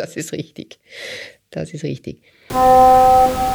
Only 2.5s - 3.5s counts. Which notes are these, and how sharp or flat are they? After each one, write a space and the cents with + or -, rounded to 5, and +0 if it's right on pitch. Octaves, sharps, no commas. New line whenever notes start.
C4 -35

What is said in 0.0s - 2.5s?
Das ist richtig. Das ist richtig